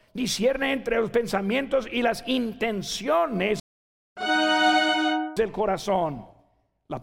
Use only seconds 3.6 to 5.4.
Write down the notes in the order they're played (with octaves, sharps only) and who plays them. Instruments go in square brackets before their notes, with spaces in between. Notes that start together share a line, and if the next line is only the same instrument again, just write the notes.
[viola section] D#4 F#5